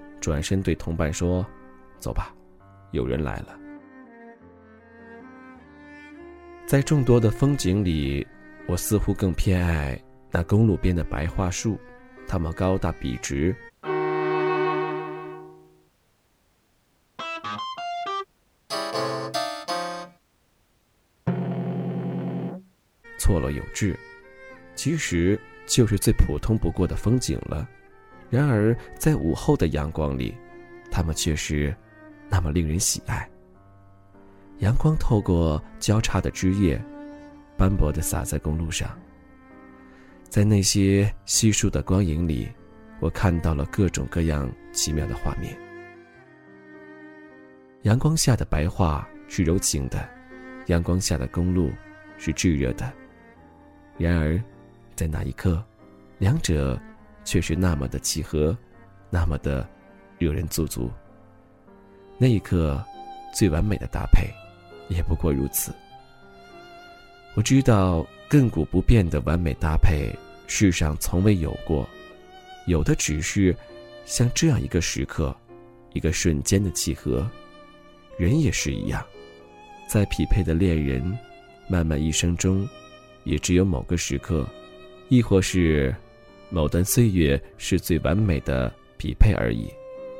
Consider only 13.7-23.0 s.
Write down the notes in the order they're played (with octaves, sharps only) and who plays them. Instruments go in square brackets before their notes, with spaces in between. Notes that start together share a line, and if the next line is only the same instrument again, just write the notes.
[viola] D#3 F#4
[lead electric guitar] E4
G#2
C6
F5
G4
[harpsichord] G3 C#4 E4 G#4
A2 C3 G#3 C#4
D4 D#4 E5 F5
F3 C#4 D#4
[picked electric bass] C3 F3 F#3